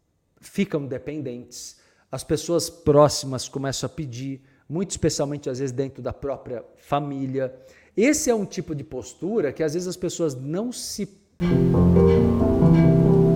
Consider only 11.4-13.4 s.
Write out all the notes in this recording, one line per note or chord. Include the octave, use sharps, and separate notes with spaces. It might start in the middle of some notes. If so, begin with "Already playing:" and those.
Already playing: F3
C3
F2
G3 A#4
A#2
C2
E3
C3
G3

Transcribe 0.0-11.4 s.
ficam dependentes, as pessoas próximas começam a pedir, muito especialmente às vezes dentro da própria família. Esse é um tipo de postura que às vezes as pessoas não se